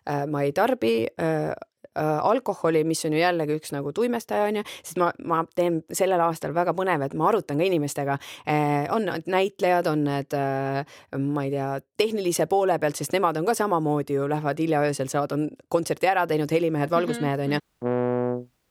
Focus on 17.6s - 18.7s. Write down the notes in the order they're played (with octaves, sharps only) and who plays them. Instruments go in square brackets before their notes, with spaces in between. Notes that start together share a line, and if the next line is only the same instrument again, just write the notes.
[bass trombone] B2